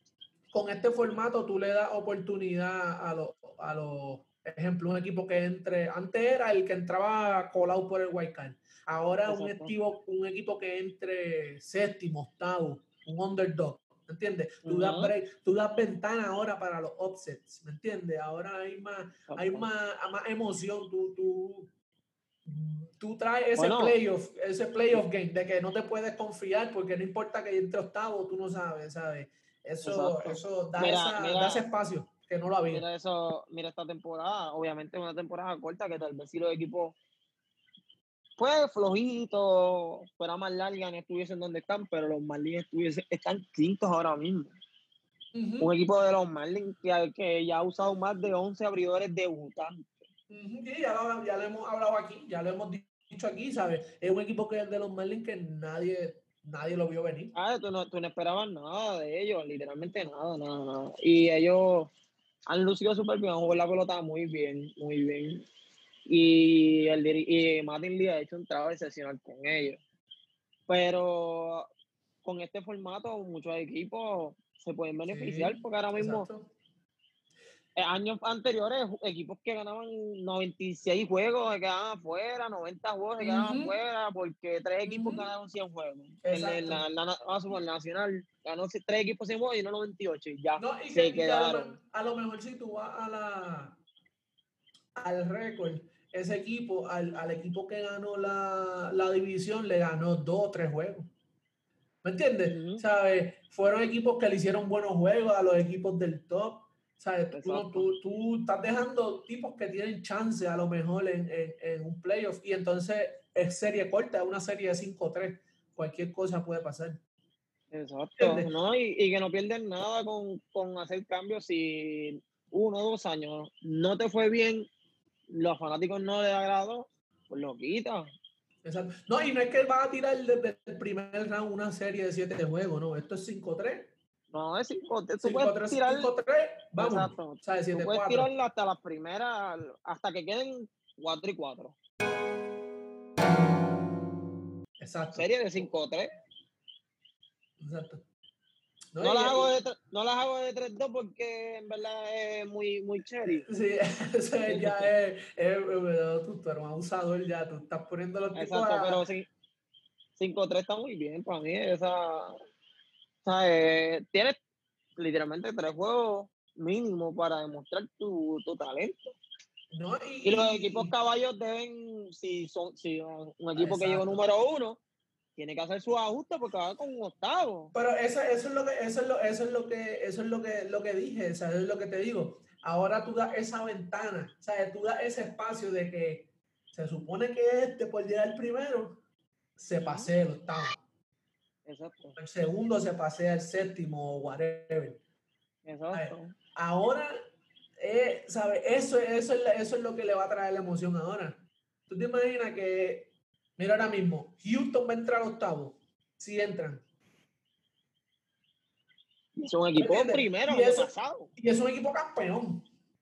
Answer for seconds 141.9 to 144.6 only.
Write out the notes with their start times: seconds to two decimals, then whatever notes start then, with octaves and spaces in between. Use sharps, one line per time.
142.00 G#3 B3 C5 F#5 G#5
143.18 G2 E3 F3 A#3 C#4 D4 F4 F#4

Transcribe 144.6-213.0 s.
Exacto. Serie de 5-3. Exacto. No, no, las hago de, no las hago de 3-2 porque en verdad es muy, muy cherry. Sí, eso ya es, es, es tú, eres un abusador ya, tú estás poniendo los tipos Exacto, pero sí, 5-3 está muy bien para mí. Esa, o sea, eh, tienes literalmente tres juegos mínimo para demostrar tu, tu talento. No, y, y, los equipos caballos deben, si son si un equipo que lleva número uno, tiene que hacer su ajuste porque va con un octavo. Pero eso, eso es lo que, eso es lo, eso es lo que, eso es lo que, lo que dije, ¿sabes? Es lo que te digo. Ahora tú das esa ventana, ¿sabes? Tú das ese espacio de que se supone que este por llegar primero se pasea el octavo. Exacto. El segundo se pasea el séptimo o whatever. Exacto. Ahora, eh, ¿sabes? Eso, eso, es, eso es lo que le va a traer la emoción ahora. ¿Tú te imaginas que, mira ahora mismo, Houston va a entrar octavo? Si entran. Es un equipo primero, y, eso, y es un equipo campeón.